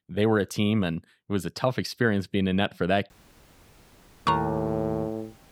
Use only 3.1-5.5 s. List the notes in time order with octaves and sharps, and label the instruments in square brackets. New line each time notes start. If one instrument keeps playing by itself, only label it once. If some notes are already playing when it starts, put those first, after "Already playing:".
[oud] D#2 [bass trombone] A2 [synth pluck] A#5 C#6